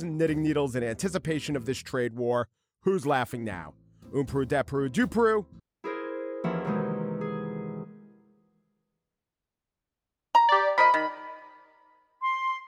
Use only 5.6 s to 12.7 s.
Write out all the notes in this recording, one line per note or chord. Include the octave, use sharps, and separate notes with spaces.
E4 G#4 A#4 C5
D#2 E3 F3 C#4 E5 F#5
F#2 C3 D#3 E3 G#3 D#4
G#4
A#5
G4 D5
F3 A#4 D#5 B5
D#3
C6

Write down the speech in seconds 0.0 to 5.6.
and knitting needles in anticipation of this trade war. Who's laughing now? Umpru, depru, dupru,